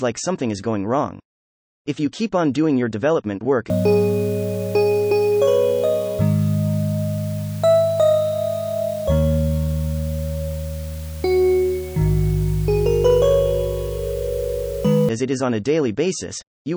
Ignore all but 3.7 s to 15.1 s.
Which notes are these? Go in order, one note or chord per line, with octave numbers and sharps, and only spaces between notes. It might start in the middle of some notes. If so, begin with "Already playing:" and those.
Already playing: G#2 F#3 B3 C#5 D#5
G#4
G#4
G#4
C#5
B4
D#5
G#2 D#3 G#3
E5
D#5
D#2 D#3 A#3 C#5
F#4
A#1 G#2 D#3
G#4
A#4
B4
C#5
D#3 G#3 B4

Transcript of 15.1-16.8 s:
as it is on a daily basis, you